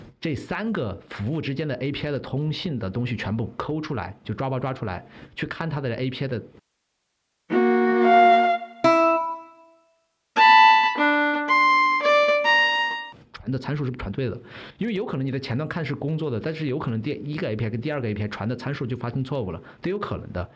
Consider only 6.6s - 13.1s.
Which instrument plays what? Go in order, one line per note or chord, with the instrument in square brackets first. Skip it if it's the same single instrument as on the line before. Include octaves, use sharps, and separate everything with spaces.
[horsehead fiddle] A#3 F#4
[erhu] F5
[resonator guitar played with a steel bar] E4
[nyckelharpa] A5 B5
D4
C6
D5
A#5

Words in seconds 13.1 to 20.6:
传的参数是不是传对的，因为有可能你的前端看是工作的，但是有可能第一个 API 跟第二个 API 传的参数就发生错误了，都有可能的。